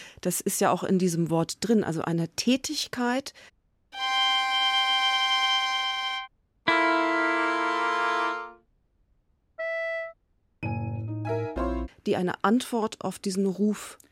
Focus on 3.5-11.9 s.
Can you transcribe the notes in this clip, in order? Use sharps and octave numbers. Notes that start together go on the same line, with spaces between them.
G5 C6
A#3 E4 F4 A4
E5
F#1 A2 G#5 D#7
D#4
A#4 E5 G#5
A#1 C4 E4 F4 C5 C#5 F5